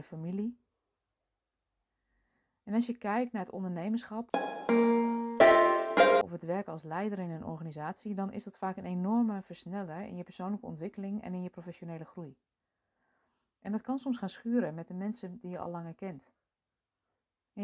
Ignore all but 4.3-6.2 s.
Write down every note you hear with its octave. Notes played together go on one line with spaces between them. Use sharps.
G#5
A#3
F4 G4 A4 D#5 E5
G#4 A#4 C5 F5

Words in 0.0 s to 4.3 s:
familie? En als je kijkt naar het ondernemerschap